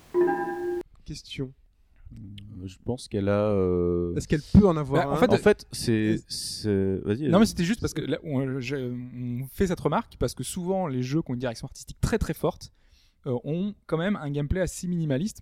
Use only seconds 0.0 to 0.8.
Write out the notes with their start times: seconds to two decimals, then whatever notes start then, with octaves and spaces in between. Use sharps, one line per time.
0.14 F4
0.21 E4
0.27 D4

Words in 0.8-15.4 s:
Question. Euh, Je pense qu'elle a. euh, Est-ce qu'elle peut en avoir Bah, en un fait, En fait, c'est. c'est- Vas-y. Non, mais c'était juste parce que là, on, je- on fait cette remarque parce que souvent les jeux qui ont une direction artistique très très forte, euh, ont quand même un gameplay assez minimaliste.